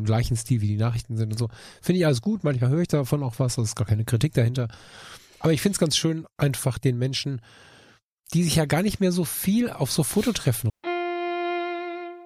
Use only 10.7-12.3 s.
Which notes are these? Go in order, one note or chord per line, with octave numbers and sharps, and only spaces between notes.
F4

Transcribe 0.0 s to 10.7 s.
gleichen Stil wie die Nachrichten sind und so. Finde ich alles gut, manchmal höre ich davon auch was, das ist gar keine Kritik dahinter. Aber ich finde es ganz schön, einfach den Menschen, die sich ja gar nicht mehr so viel auf so Fototreffen